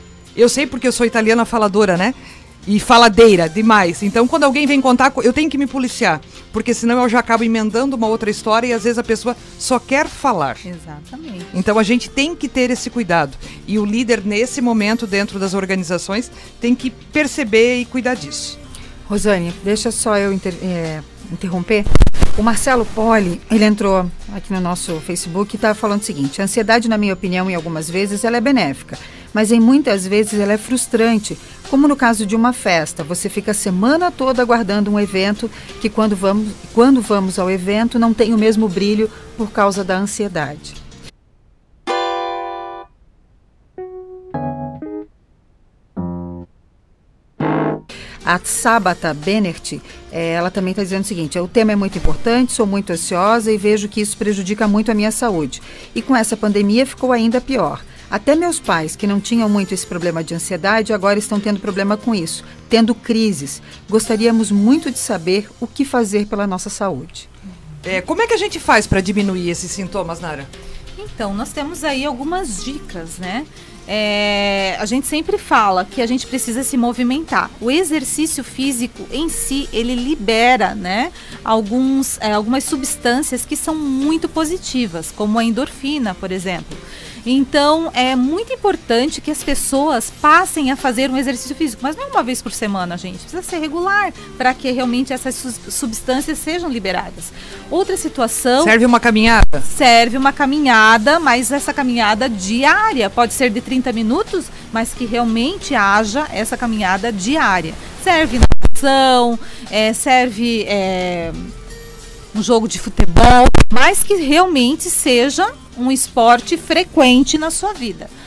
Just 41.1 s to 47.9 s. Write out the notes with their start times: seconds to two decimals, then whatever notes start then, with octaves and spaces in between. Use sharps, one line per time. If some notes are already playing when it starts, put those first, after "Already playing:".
41.87 F4 G4 B4 D5
43.78 F#4
44.34 E2 D3 B3 C#5 E5 G#5
44.82 D#4 G#4
45.97 F2
47.40 G#1 D#3 A3 C#4 E4 C5